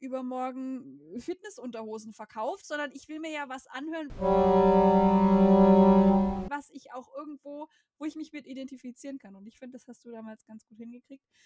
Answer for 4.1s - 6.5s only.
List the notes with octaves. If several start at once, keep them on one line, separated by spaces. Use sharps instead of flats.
F#3 G3